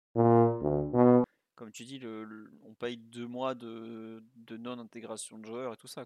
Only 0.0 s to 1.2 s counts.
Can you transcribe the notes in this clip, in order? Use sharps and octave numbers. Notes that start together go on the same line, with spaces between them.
A#2
D2
B2